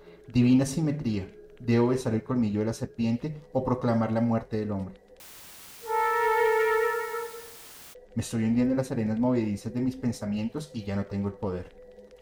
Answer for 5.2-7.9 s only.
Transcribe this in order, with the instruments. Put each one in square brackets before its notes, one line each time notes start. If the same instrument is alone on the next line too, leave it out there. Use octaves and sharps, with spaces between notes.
[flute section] A4 A#4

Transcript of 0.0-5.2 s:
Divina simetría, debo besar el colmillo de la serpiente o proclamar la muerte del hombre.